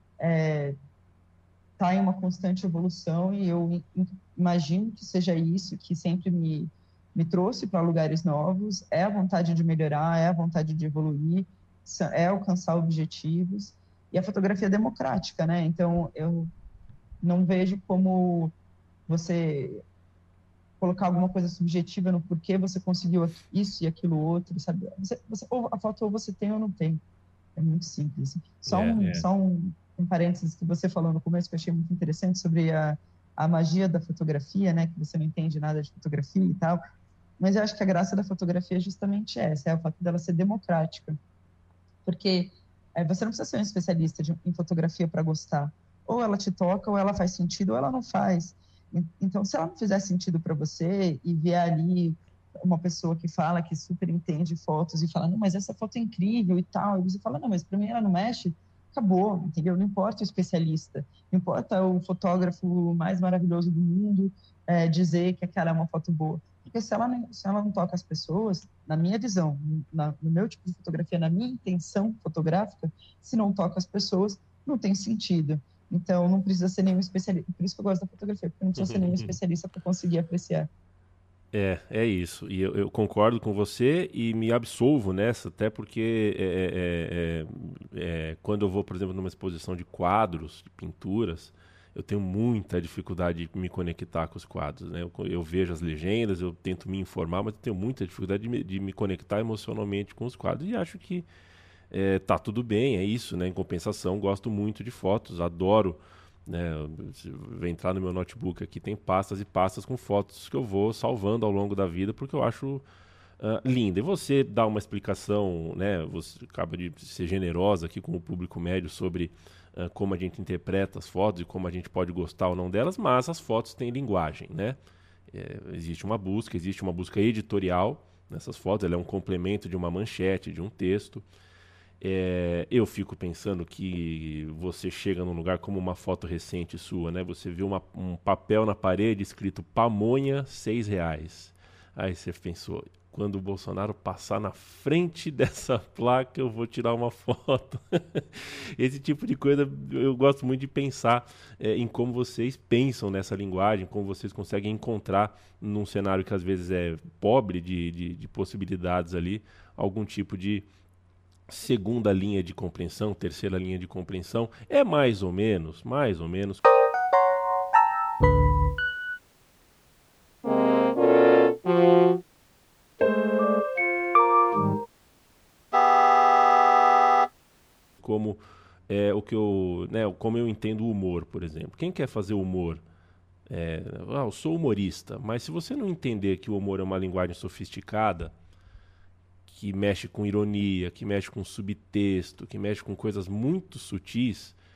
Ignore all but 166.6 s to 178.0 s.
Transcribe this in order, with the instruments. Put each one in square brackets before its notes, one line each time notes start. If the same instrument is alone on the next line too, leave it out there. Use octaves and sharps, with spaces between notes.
[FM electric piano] A#4 C5 D5 G5 A#5 D#6
F#5
C#5 F#5 A#5 C6
G5 A5 A#5 E6
A1 D2 D3 B4 B5
F#6
[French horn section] C3 G#3 A#3 C4
B2 C#4 F4 A4 A#4 D5
F3 F#4
[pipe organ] G#3 A3 [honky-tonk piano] C5
[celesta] D5 D6
[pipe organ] F4 [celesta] C#7
[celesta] A#4 A#5 [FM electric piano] D6
[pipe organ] G#2 D#3 G3
[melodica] B3 G4 G#4 E5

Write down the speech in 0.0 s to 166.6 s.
é, está em uma constante evolução e eu imagino que seja isso que sempre me, me trouxe para lugares novos, é a vontade de melhorar, é a vontade de evoluir, é alcançar objetivos, e a fotografia é democrática, né, então eu, Não vejo como você colocar alguma coisa subjetiva no porquê você conseguiu isso e aquilo outro, sabe? Você, você, ou a foto ou você tem ou não tem. É muito simples. Só, é, um, é. só um, um parênteses que você falou no começo que eu achei muito interessante sobre a, a magia da fotografia, né? Que você não entende nada de fotografia e tal. Mas eu acho que a graça da fotografia é justamente essa, é o fato dela ser democrática. Porque é, você não precisa ser um especialista de, em fotografia para gostar. Ou ela te toca, ou ela faz sentido, ou ela não faz. Então, se ela não fizer sentido para você e vier ali uma pessoa que fala que super entende fotos e fala, não, mas essa foto é incrível e tal, e você fala, não, mas para mim ela não mexe, acabou, entendeu? Não importa o especialista, não importa o fotógrafo mais maravilhoso do mundo é, dizer que aquela é uma foto boa, porque se ela, não, se ela não toca as pessoas, na minha visão, na, no meu tipo de fotografia, na minha intenção fotográfica, se não toca as pessoas, não tem sentido. Então, não precisa ser nenhum especialista. Por isso que eu gosto da fotografia, porque não precisa ser nenhum especialista para conseguir apreciar. É, é isso. E eu, eu, concordo com você e me absolvo nessa, até porque é, é, é, é, quando eu vou, por exemplo, numa exposição de quadros, de pinturas, eu tenho muita dificuldade de me conectar com os quadros. Né? Eu, eu vejo as legendas, eu tento me informar, mas eu tenho muita dificuldade de me, de me conectar emocionalmente com os quadros. E acho que é, tá tudo bem, é isso, né? Em compensação, gosto muito de fotos, adoro. Né, vou entrar no meu notebook aqui, tem pastas e pastas com fotos que eu vou salvando ao longo da vida, porque eu acho uh, linda. E você dá uma explicação, né? Você acaba de ser generosa aqui com o público médio sobre uh, como a gente interpreta as fotos e como a gente pode gostar ou não delas, mas as fotos têm linguagem, né? É, existe uma busca, existe uma busca editorial nessas fotos, ela é um complemento de uma manchete, de um texto. É, eu fico pensando que você chega num lugar como uma foto recente sua, né? Você viu uma, um papel na parede escrito pamonha seis reais. Aí você pensou, quando o Bolsonaro passar na frente dessa placa, eu vou tirar uma foto. Esse tipo de coisa eu gosto muito de pensar é, em como vocês pensam nessa linguagem, como vocês conseguem encontrar num cenário que às vezes é pobre de, de, de possibilidades ali, algum tipo de segunda linha de compreensão, terceira linha de compreensão, é mais ou menos, mais ou menos